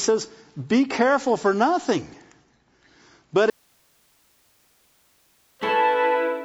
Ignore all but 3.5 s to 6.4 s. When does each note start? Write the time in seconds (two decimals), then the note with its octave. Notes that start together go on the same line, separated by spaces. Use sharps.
5.62 C#4 E4 A4 B4 A5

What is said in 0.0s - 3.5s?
it says, be careful for nothing, but